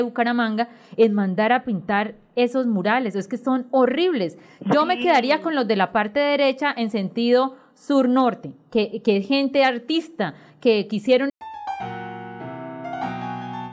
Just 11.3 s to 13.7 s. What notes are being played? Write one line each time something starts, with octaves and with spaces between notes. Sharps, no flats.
A5
G#5
G5
A#2 F#3 F#5
C3 E3
F5
F#5
B2 F#3 G5
G#5
G#5
A5